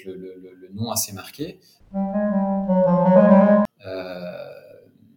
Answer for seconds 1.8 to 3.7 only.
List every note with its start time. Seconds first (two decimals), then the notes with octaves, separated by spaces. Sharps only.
1.94 G3
2.13 G#3
2.31 G3
2.68 F#3
2.86 F3
3.04 F#3
3.16 G#3
3.29 G3
3.41 G#3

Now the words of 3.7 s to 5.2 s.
Euh,